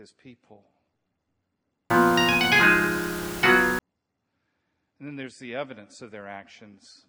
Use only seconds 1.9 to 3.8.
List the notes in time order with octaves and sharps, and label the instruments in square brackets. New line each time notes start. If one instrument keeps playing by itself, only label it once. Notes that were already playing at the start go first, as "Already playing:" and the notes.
Already playing: [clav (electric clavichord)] A#2 F3 B3
A#5
G#5
F#5
G#4 G#5
F3 G#3 D#4
F#3 B3 F4 F#4 F#5